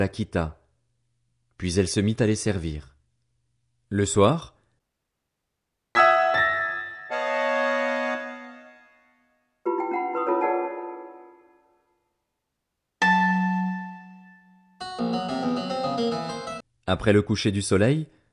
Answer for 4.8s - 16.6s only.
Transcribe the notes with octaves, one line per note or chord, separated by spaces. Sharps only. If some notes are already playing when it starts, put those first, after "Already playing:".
E5 F#5 D#6 E6 G#6 B6
A6 A#6
B3 C#5 D#5 F5 F#5 A5
E4 F4 G4 B4
E4 G5
C#4 F#5 B5
E4 B4 C6 D#6
C#4 E4 F4 A4 A#4 C#5
G#4 A#4 D5 F#5 G#5 A5
F#3 A5
F#4
A#1
F#3
C3
E2
F#3
C4
C#3
A#3
E3
C5
E5